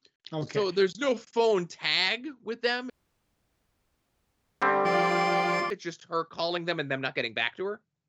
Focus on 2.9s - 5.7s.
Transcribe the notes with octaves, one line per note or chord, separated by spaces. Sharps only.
D3 G3 C4
F3 D5 G5 C6 D6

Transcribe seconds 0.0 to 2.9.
okay. So there's no phone tag with them.